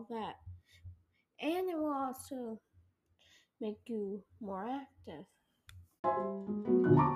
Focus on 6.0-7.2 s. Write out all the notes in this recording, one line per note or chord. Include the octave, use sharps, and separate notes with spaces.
C5 E5 G#5 C6
G3
G#3
F#3 A3 B3
E1 A#1 D3 F#6
A5 A#5 C#6 D6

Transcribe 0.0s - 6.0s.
that. And it will also make you more active.